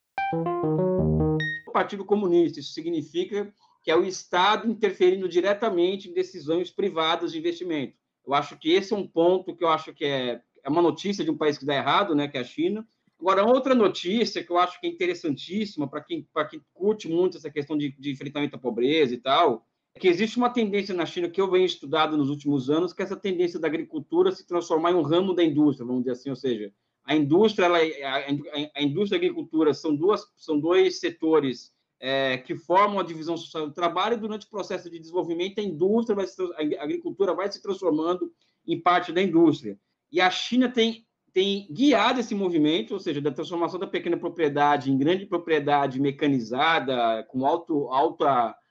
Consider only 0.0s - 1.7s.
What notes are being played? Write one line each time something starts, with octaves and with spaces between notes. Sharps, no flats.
G5
E3
F4
D#3
F#3
D#2
D#3
A#6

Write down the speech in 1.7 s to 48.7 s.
Partido Comunista. Isso significa que é o Estado interferindo diretamente em decisões privadas de investimento. Eu acho que esse é um ponto que eu acho que é, é uma notícia de um país que dá errado, né, que é a China. Agora, outra notícia que eu acho que é interessantíssima para quem, quem curte muito essa questão de, de enfrentamento à pobreza e tal, que existe uma tendência na China que eu venho estudado nos últimos anos, que é essa tendência da agricultura se transformar em um ramo da indústria, vamos dizer assim, ou seja, a indústria, ela, a, a, indústria e a agricultura são, duas, são dois setores é, que formam a divisão social do trabalho, e durante o processo de desenvolvimento, a indústria, vai se, a agricultura vai se transformando em parte da indústria. E a China tem, tem guiado esse movimento, ou seja, da transformação da pequena propriedade em grande propriedade mecanizada, com alto, alta